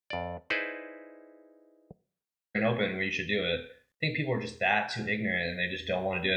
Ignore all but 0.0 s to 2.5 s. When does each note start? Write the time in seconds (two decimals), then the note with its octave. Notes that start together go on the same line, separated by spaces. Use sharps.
0.10 F2 D5
0.50 D#4 E4 G#4 B4 C5 D5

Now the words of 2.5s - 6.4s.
and open where you should do it. I think people are just that too ignorant and they just don't want to do